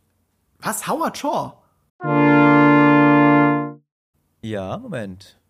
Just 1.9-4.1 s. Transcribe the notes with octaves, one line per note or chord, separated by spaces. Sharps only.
D3 A#3 D4 F4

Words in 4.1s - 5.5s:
Ja, Moment.